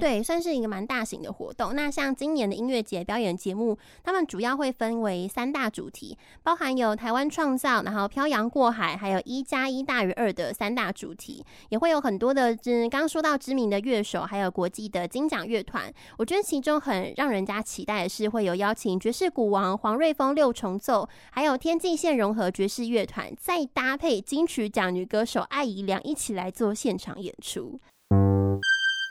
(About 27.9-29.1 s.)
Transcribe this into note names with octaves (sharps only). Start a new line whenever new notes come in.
G2
G6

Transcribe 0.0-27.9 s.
对，算是一个蛮大型的活动。那像今年的音乐节表演节目，他们主要会分为三大主题，包含有台湾创造，然后漂洋过海，还有一加一大于二的三大主题，也会有很多的，嗯，刚刚说到知名的乐手，还有国际的金奖乐团。我觉得其中很让人家期待的是，会有邀请爵士鼓王黄瑞峰六重奏，还有天际线融合爵士乐团，再搭配金曲奖女歌手艾怡良一起来做现场演出。